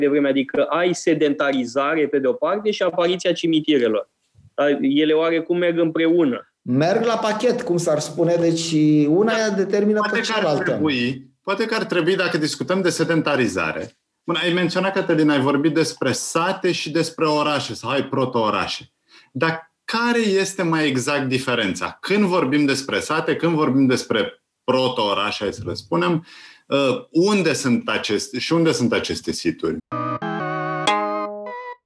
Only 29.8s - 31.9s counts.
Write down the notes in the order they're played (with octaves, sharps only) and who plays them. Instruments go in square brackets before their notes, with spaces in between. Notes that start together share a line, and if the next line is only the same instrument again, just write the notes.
[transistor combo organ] B2 D4 D#4
E3 G#3 G5
D#3 F#4 C#5
[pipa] G#3 [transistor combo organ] D#4 C6
[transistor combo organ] B4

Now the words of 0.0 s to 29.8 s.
devreme, adică ai sedentarizare pe de-o parte și apariția cimitirelor. Ele oarecum merg împreună. Merg la pachet, cum s-ar spune, deci una da. determină poate pe cealaltă. Trebui, poate că ar trebui, dacă discutăm de sedentarizare, Bun, ai menționat, Cătălin, ai vorbit despre sate și despre orașe, sau ai proto-orașe. Dar care este mai exact diferența? Când vorbim despre sate, când vorbim despre proto-orașe, hai să le spunem, uh, unde sunt aceste, și unde sunt aceste situri?